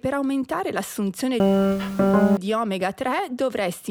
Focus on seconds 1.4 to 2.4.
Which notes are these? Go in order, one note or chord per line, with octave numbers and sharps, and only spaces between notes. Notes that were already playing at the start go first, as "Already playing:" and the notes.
Already playing: G3
G3
G#3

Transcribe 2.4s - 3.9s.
di omega 3 dovresti